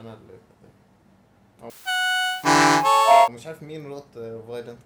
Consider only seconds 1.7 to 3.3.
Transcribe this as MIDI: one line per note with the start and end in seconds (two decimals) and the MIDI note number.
1.87 2.35 78
2.45 2.76 50
2.45 2.76 52
2.45 2.76 67
2.45 3.01 80
2.84 3.23 69
2.84 3.23 73
3.06 3.22 76
3.06 3.22 77
3.06 3.22 82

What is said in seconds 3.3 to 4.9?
مش عارف مين wrote Violent